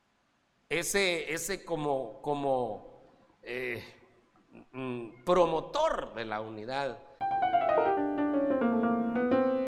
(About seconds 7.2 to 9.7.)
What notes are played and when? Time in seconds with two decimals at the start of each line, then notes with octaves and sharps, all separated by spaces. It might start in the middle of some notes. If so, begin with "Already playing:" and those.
7.21 G5
7.31 G5
7.42 F#5
7.53 F5
7.61 E5
7.69 D#5
7.78 A#4
7.85 G4
7.97 D4
8.18 D4
8.34 C#4
8.50 C4
8.61 A#3
8.72 A3
8.83 A#3
9.15 B3
9.31 C4